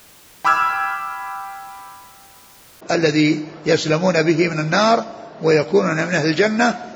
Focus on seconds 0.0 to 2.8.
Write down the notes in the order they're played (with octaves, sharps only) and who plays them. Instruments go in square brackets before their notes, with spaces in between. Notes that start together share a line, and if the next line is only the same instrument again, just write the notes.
[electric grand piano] G5 B5 D6 E6 F6 G#6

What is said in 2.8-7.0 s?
الذي يسلمون به من النار ويكونون من أهل الجنة